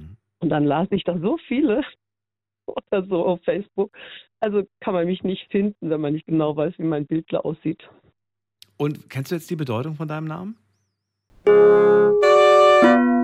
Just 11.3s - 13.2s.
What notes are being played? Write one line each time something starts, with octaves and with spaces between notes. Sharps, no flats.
C#3 F3 G#3 G#4
F#4 D5
B3 F4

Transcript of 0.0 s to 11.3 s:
Und dann las ich da so viele oder so auf Facebook. Also kann man mich nicht finden, wenn man nicht genau weiß, wie mein Bildler aussieht. Und kennst du jetzt die Bedeutung von deinem Namen?